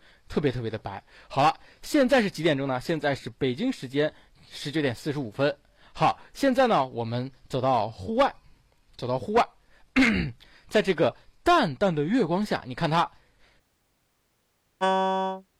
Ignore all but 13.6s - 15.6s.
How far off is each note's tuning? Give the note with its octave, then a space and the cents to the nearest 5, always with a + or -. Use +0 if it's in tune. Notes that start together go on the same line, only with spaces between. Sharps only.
F#3 +45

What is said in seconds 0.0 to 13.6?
特别特别的白。好了，现在是几点钟呢？现在是北京时间十九点四十五分。好，现在呢，我们走到户外，走到户外，在这个。淡淡的月光下，你看她，